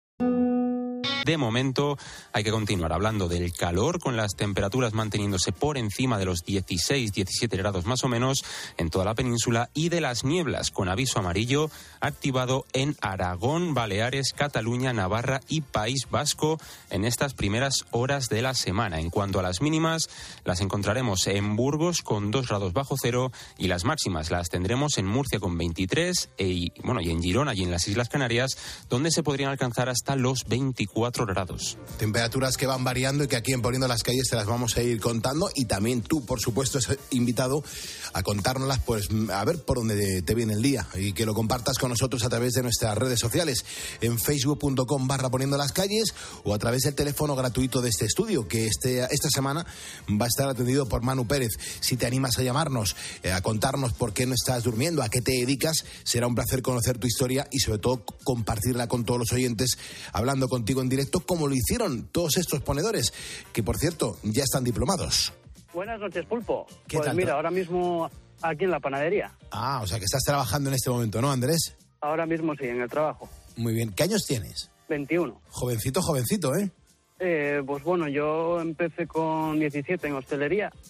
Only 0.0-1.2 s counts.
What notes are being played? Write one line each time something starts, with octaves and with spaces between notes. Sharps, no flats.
B3
C#4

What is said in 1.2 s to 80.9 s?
De momento hay que continuar hablando del calor con las temperaturas manteniéndose por encima de los 16-17 grados más o menos en toda la península y de las nieblas con aviso amarillo activado en Aragón, Baleares, Cataluña, Navarra y País Vasco en estas primeras horas de la semana. En cuanto a las mínimas, las encontraremos en Burgos con 2 grados bajo cero y las máximas las tendremos en Murcia con 23 e, y, bueno, y en Girona y en las Islas Canarias donde se podrían alcanzar hasta los 24 grados. Temperaturas que van variando y que aquí en Poniendo las Calles te las vamos a ir contando y también tú, por supuesto, es invitado a contárnoslas, pues a ver por dónde te viene el día y que lo compartas con nosotros a través de nuestras redes sociales en facebook.com barra poniendo las calles o a través del teléfono gratuito de este estudio que este, esta semana va a estar atendido por Manu Pérez. Si te animas a llamarnos, eh, a contarnos por qué no estás durmiendo, a qué te dedicas, será un placer conocer tu historia y sobre todo compartirla con todos los oyentes, hablando contigo en directo como lo hicieron todos estos ponedores, que por cierto ya están diplomados. Buenas noches, Pulpo. pues mira, ahora mismo aquí en la panadería. Ah, o sea que estás trabajando en este momento, ¿no, Andrés? Ahora mismo sí, en el trabajo. Muy bien. ¿Qué años tienes? 21. Jovencito, jovencito, ¿eh? Eh, pues bueno, yo empecé con 17 en hostelería